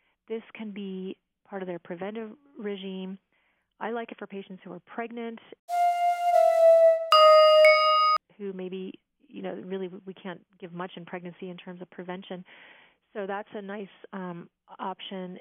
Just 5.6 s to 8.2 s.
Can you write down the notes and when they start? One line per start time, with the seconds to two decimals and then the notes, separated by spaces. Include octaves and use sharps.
5.70 F5
6.33 E5
7.12 D#5 D#6
7.65 C#7